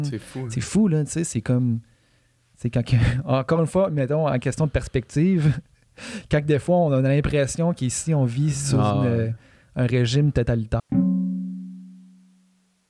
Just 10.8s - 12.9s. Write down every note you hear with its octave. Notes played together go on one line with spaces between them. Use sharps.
F#3 C4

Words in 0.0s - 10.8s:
C'est fou. C'est fou, là, tu sais, c'est comme. C'est quand, que- encore une fois, mettons, en question de perspective, quand des fois, on a l'impression qu'ici, on vit sous Ah, une- un régime totalitaire.